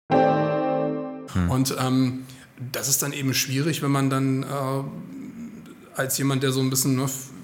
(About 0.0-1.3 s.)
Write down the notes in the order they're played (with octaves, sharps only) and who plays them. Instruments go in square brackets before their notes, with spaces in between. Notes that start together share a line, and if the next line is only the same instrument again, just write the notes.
[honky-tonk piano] D#3 A3 C4 G4 D5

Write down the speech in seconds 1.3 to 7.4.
Mhm. Und ähm, das ist dann eben schwierig, wenn man dann äh, als jemand, der so ein bisschen ne,